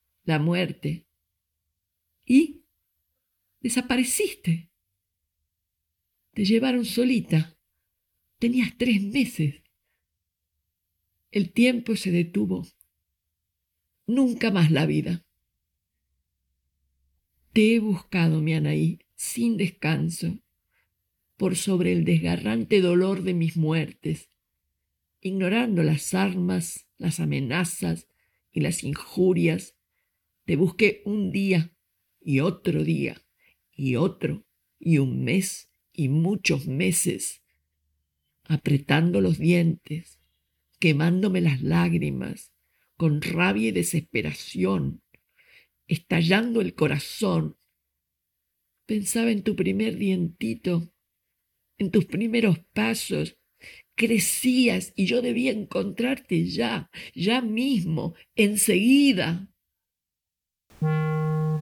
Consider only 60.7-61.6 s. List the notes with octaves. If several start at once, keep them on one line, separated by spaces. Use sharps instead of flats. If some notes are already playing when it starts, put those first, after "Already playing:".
D#3